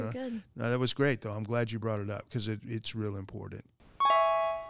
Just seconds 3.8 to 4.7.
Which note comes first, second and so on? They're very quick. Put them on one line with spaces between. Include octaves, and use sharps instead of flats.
C#6 G#5 E5